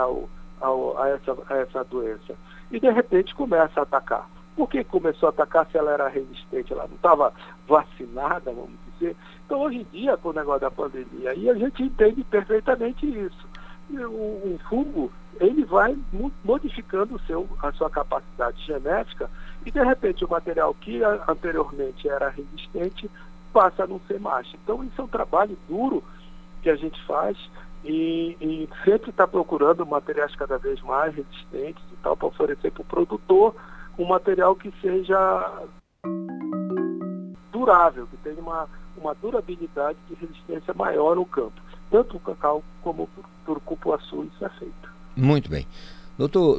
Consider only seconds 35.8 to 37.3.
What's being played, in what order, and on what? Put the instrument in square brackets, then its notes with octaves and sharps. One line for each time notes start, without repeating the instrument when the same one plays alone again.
[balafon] F#3 E4
C4
D#4
F#3
F#4
C4 E4
F#3